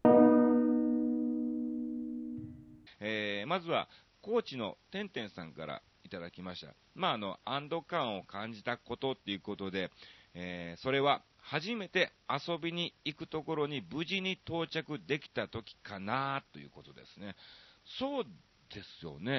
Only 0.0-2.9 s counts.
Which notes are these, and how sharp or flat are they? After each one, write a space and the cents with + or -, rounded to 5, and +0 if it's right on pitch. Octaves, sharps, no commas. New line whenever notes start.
B3 -30 D#4 -20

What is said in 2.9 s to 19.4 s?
えー、まずは、高知のてんてんさんからいただきました。まあ、あの、安堵感を感じたことっていうことで、えー、それは初めて遊びに行くところに無事に到着できた時かなということですね。そうですよね。